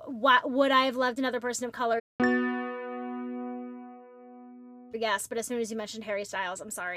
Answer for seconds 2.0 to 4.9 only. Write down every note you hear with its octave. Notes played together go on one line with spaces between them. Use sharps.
B3 F#4 A6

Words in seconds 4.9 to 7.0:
Yes, but as soon as you mentioned Harry Styles, I'm sorry.